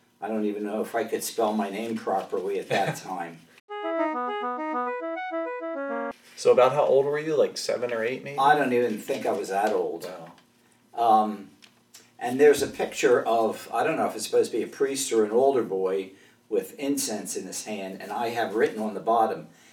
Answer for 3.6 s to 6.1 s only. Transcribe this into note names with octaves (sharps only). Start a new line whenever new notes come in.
G#4
E4
D#4
B3
G#4
B3
D#4
B3
B4
E4
F#5
E4
B4
E4
C#4
A#3